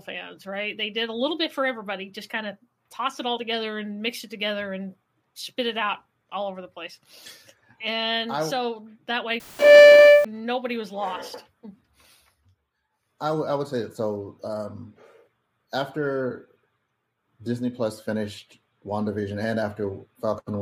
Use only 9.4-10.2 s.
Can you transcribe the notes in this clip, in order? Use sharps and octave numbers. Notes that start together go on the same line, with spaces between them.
D5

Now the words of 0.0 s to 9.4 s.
fans. Right? They did a little bit for everybody, just kind of toss it all together and mix it together and spit it out all over the place. And I- so that way